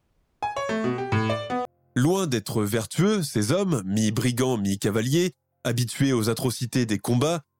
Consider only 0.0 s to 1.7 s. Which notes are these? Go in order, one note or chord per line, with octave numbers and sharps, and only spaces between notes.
G#5
C#5
A3
B2
G4
A2
D5
B3